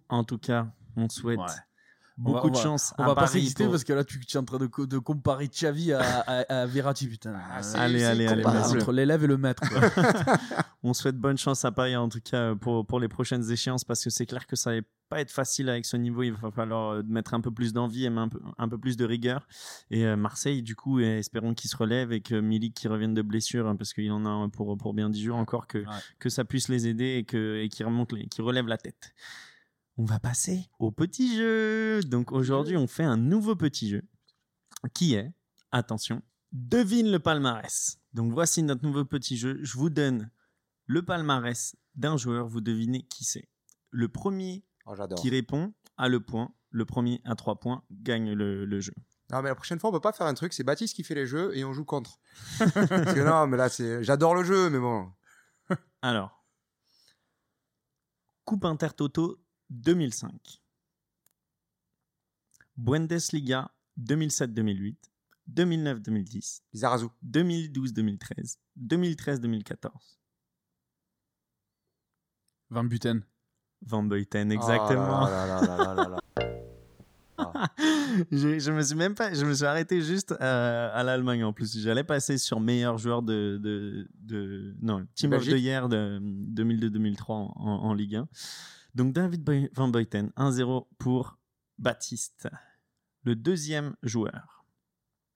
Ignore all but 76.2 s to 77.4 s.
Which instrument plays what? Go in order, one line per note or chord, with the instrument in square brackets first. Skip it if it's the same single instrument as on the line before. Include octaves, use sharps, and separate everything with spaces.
[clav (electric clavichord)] A#1 F5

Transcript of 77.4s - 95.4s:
je, me suis même pas, je me suis arrêté juste à, à l'Allemagne en plus. J'allais passer sur meilleur joueur de, de, de non, Team of the Year de 2002-2003 en, en, Ligue 1. Donc David Van Buyten, 1-0 pour Baptiste. Le deuxième joueur.